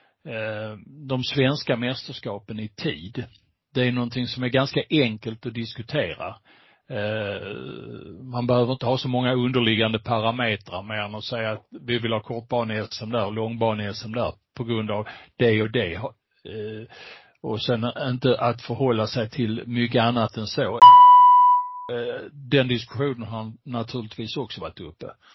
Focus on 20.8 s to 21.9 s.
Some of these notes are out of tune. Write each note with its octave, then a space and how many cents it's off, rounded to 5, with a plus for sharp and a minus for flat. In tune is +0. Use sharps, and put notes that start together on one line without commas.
B5 +5